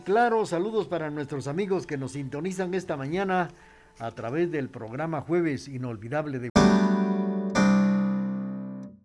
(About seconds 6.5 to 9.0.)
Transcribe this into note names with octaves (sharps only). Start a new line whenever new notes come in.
F#3 G3 A3 B3 D4 G4
C2 C4 D4